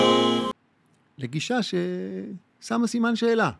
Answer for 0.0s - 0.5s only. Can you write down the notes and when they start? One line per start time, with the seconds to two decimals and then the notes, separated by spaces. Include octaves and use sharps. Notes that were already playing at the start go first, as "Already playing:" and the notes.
Already playing: A#2 G#3 C4